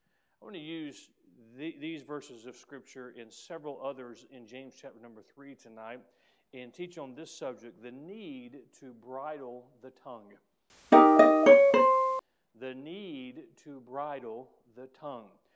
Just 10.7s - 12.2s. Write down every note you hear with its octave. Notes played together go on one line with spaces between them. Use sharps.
D#4 G4 A#4 D#5
D#5
C#5
C5